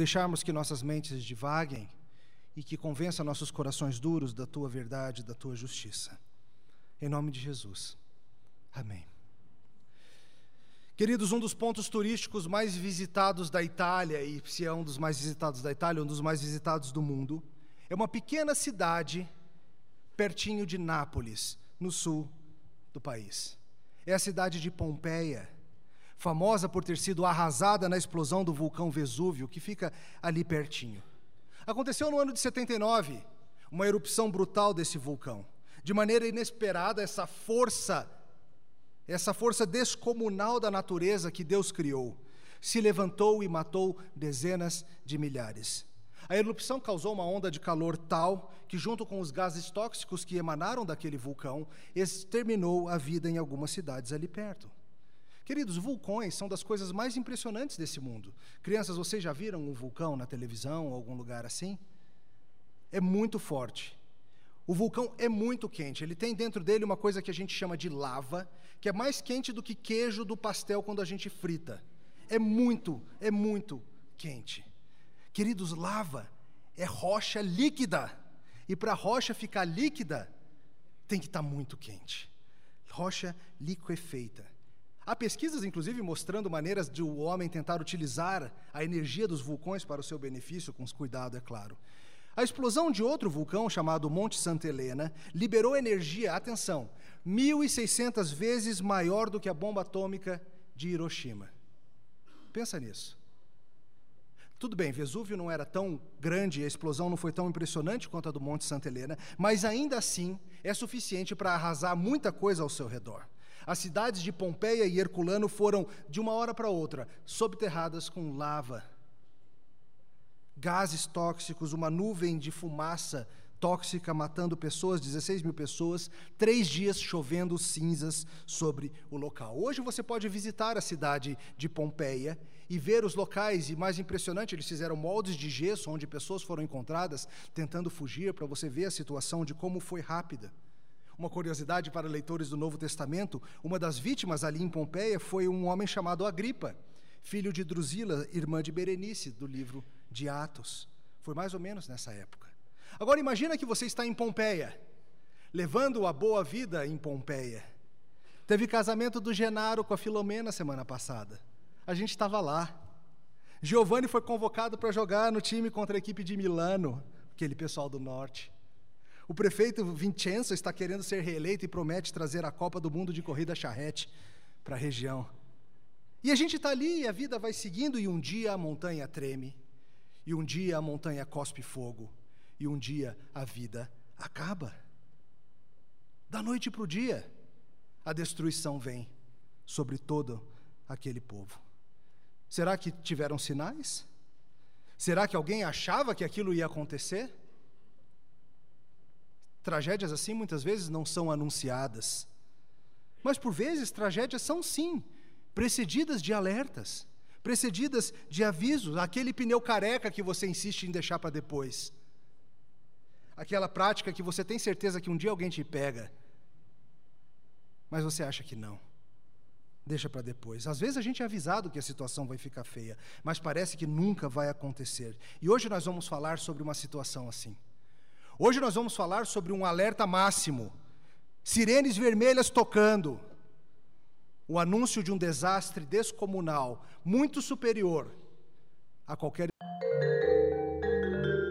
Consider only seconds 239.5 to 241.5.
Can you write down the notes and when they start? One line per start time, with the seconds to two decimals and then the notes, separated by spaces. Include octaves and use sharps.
239.61 F3
239.81 A#4 C5
239.91 D3
240.01 G#4 A#4
240.21 D#2 A4 B4
240.52 D#2
240.82 G3 G#4 A#4
241.03 F#4 G#4
241.13 D3
241.24 F4 G4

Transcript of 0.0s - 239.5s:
deixarmos que nossas mentes divaguem e que convença nossos corações duros da tua verdade, da tua justiça. Em nome de Jesus. Amém. Queridos, um dos pontos turísticos mais visitados da Itália, e se é um dos mais visitados da Itália, um dos mais visitados do mundo, é uma pequena cidade pertinho de Nápoles, no sul do país. É a cidade de Pompeia, famosa por ter sido arrasada na explosão do vulcão Vesúvio, que fica ali pertinho. Aconteceu no ano de 79, uma erupção brutal desse vulcão. De maneira inesperada, essa força, essa força descomunal da natureza que Deus criou, se levantou e matou dezenas de milhares. A erupção causou uma onda de calor tal que, junto com os gases tóxicos que emanaram daquele vulcão, exterminou a vida em algumas cidades ali perto. Queridos, vulcões são das coisas mais impressionantes desse mundo. Crianças, vocês já viram um vulcão na televisão ou algum lugar assim? É muito forte. O vulcão é muito quente. Ele tem dentro dele uma coisa que a gente chama de lava, que é mais quente do que queijo do pastel quando a gente frita. É muito, é muito quente. Queridos, lava é rocha líquida. E para a rocha ficar líquida, tem que estar tá muito quente. Rocha liquefeita. Há pesquisas, inclusive, mostrando maneiras de o homem tentar utilizar a energia dos vulcões para o seu benefício, com cuidado, é claro. A explosão de outro vulcão, chamado Monte Santa Helena, liberou energia, atenção, 1.600 vezes maior do que a bomba atômica de Hiroshima. Pensa nisso. Tudo bem, Vesúvio não era tão grande, a explosão não foi tão impressionante quanto a do Monte Santa Helena, mas ainda assim é suficiente para arrasar muita coisa ao seu redor. As cidades de Pompeia e Herculano foram, de uma hora para outra, subterradas com lava, gases tóxicos, uma nuvem de fumaça tóxica matando pessoas, 16 mil pessoas, três dias chovendo cinzas sobre o local. Hoje você pode visitar a cidade de Pompeia e ver os locais, e mais impressionante, eles fizeram moldes de gesso onde pessoas foram encontradas tentando fugir, para você ver a situação de como foi rápida. Uma curiosidade para leitores do Novo Testamento: uma das vítimas ali em Pompeia foi um homem chamado Agripa, filho de Drusila, irmã de Berenice, do livro de Atos. Foi mais ou menos nessa época. Agora imagina que você está em Pompeia, levando a boa vida em Pompeia. Teve casamento do Genaro com a Filomena semana passada. A gente estava lá. Giovanni foi convocado para jogar no time contra a equipe de Milano, aquele pessoal do norte. O prefeito Vincenzo está querendo ser reeleito e promete trazer a Copa do Mundo de corrida charrete para a região. E a gente está ali e a vida vai seguindo, e um dia a montanha treme, e um dia a montanha cospe fogo, e um dia a vida acaba. Da noite para o dia, a destruição vem sobre todo aquele povo. Será que tiveram sinais? Será que alguém achava que aquilo ia acontecer? Tragédias assim muitas vezes não são anunciadas. Mas por vezes tragédias são sim precedidas de alertas, precedidas de avisos, aquele pneu careca que você insiste em deixar para depois. Aquela prática que você tem certeza que um dia alguém te pega, mas você acha que não. Deixa para depois. Às vezes a gente é avisado que a situação vai ficar feia, mas parece que nunca vai acontecer. E hoje nós vamos falar sobre uma situação assim. Hoje nós vamos falar sobre um alerta máximo. Sirenes vermelhas tocando. O anúncio de um desastre descomunal, muito superior a qualquer